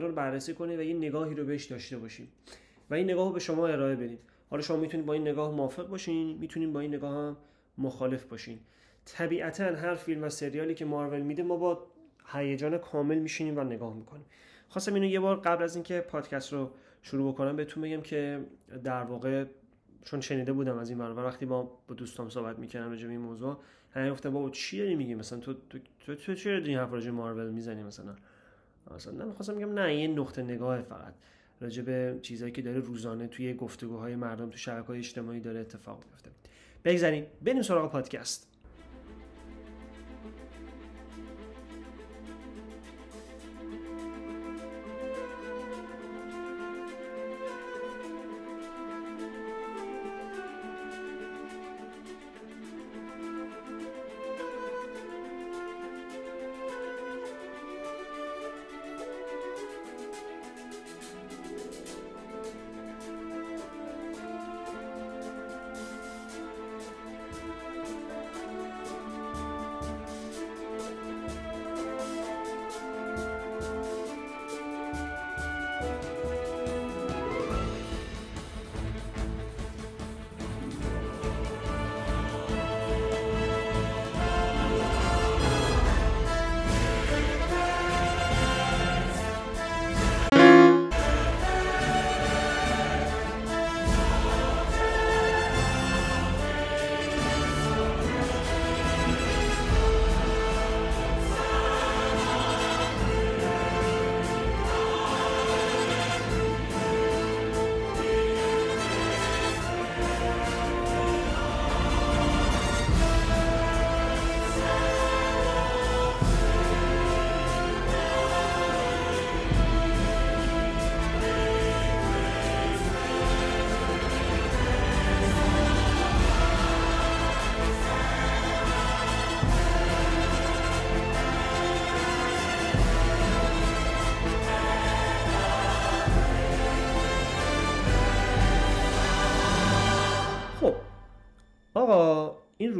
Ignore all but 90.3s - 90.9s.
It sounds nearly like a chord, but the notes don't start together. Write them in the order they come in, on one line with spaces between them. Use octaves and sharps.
C#4 E3 F4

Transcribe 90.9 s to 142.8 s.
این